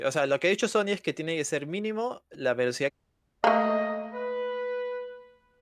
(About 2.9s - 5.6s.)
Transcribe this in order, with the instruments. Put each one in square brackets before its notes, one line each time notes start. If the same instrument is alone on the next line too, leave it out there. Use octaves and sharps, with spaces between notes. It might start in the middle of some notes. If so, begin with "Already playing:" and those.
[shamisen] A3 A#3 [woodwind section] D#5
[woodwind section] B4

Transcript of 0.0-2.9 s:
O sea, lo que ha dicho Sony es que tiene que ser mínimo la velocidad